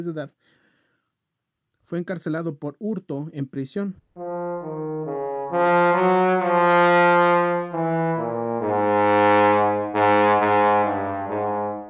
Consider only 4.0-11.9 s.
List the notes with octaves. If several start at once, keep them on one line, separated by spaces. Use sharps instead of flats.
F3
D#3
C#3
F3
F#3
F3
E3
A#2
G#2
G#2
G#2
G2
G#2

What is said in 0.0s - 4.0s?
de edad, fue encarcelado por hurto en prisión,